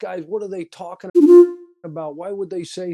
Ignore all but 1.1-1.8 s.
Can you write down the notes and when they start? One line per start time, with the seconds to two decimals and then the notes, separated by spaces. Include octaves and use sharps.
1.15 F4
1.21 D4
1.27 F4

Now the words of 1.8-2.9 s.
about? Why would they say